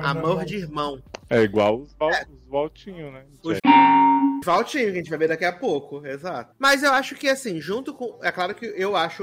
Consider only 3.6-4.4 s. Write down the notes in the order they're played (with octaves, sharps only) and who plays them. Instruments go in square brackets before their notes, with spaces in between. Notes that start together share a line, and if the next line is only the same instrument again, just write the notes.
[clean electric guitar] C#4 G5 A#5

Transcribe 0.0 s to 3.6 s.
Amor não- de irmão. É igual os, Val, os Valtinho, né? Os.